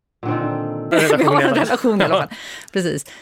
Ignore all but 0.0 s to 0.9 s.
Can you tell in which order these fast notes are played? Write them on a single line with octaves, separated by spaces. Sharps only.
A#2 D3 C4 D#3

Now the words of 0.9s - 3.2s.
en relation. vi har en relation i alla fall. Precis.